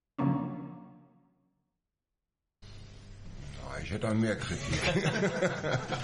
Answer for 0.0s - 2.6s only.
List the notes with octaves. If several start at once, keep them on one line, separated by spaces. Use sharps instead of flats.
C#3 F3 F#3 A#3 C#4 D4